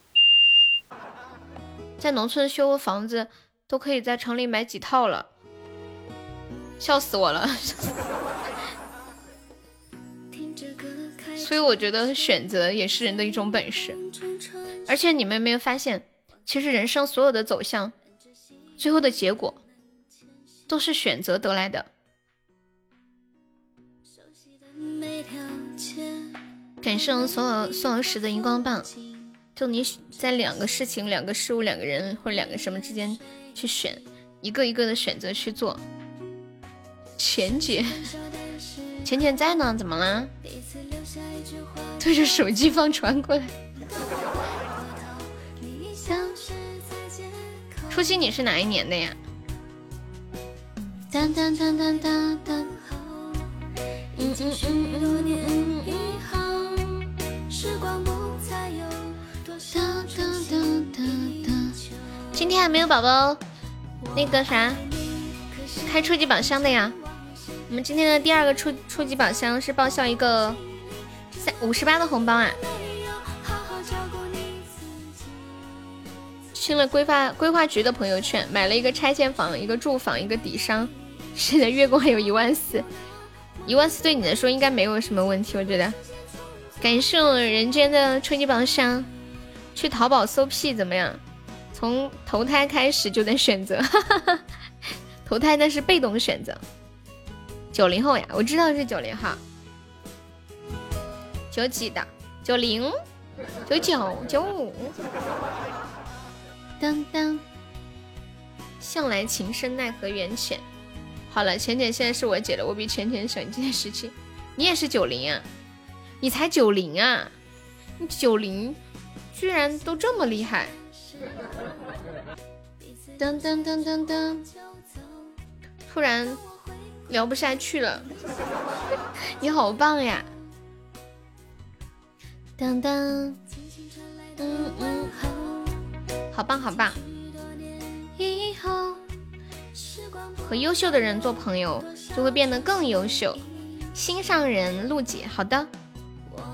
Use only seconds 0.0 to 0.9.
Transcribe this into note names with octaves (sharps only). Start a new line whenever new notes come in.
F7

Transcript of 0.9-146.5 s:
在农村修个房子，都可以在城里买几套了，笑死我了。所以我觉得选择也是人的一种本事。而且你们有没有发现，其实人生所有的走向，最后的结果，都是选择得来的。感谢所有所有时的荧光棒。就你在两个事情、两个事物、两个人或者两个什么之间去选，一个一个的选择去做。浅姐，浅浅在呢，怎么了？对着手机放传过来。初心，你是哪一年的呀？当当当当当当。嗯嗯嗯嗯嗯嗯。今天还没有宝宝那个啥开初级宝箱的呀？我们今天的第二个初初级宝箱是报销一个三五十八的红包啊！清了规划规划局的朋友圈，买了一个拆迁房，一个住房，一个底商，现在月供还有一万四，一万四对你来说应该没有什么问题，我觉得。感谢人间的初级宝香，去淘宝搜屁怎么样？从投胎开始就得选择，哈哈哈投胎那是被动选择。九零后呀，我知道是九零后，九几的？九零？九九？九五？当当，向来情深奈何缘浅。好了，浅浅现在是我姐了，我比浅浅小一届十七。你也是九零啊？你才九零啊？你九零居然都这么厉害！噔噔噔噔噔，突然聊不下去了。你好棒呀！当当，嗯嗯。好棒好棒！以后和优秀的人做朋友，就会变得更优秀。心上人陆姐，好的。